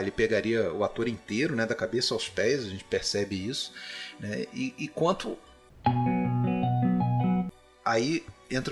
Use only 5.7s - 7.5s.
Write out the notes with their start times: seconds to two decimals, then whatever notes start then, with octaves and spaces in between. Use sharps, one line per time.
5.86 B2 G#5
6.06 F#3 B3
6.24 B2
6.44 F#3 B3
6.63 B2 F#5
6.83 F#3 B3
7.00 B2 G#5
7.20 F#3 B3 F#5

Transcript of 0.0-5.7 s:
ele pegaria o ator inteiro, né, da cabeça aos pés, a gente percebe isso, né, e, e quanto